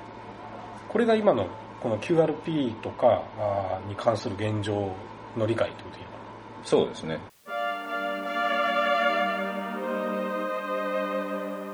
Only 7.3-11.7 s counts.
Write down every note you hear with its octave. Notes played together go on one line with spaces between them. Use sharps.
G3 A#3 D4 D5 F5
D5 F5
D5 F5
G3 A#3 D#4
C5 D#5
G3 D4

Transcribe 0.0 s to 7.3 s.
これが今の この QRP とか に関する現状の理解ってことでいいのかそうですね。